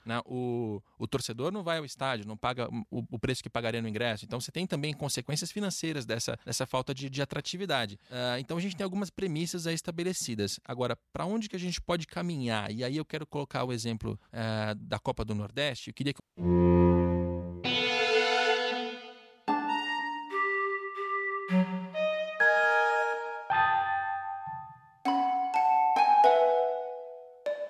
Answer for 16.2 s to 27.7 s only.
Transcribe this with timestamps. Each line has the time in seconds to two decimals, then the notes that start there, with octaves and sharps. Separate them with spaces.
16.41 F2
17.65 B3 A4 F5 F#5
19.48 D4 A5
19.68 A#5
20.31 G4
20.96 G4
21.49 F#3
21.94 D#5
22.40 A#4 D#5 G#5 G#6
23.50 G5 A5 D#6 A6
25.05 C#4 F#5 B5
25.54 F#5 A5
25.96 G5 G#5
26.24 B4 E5 F#5
27.46 D5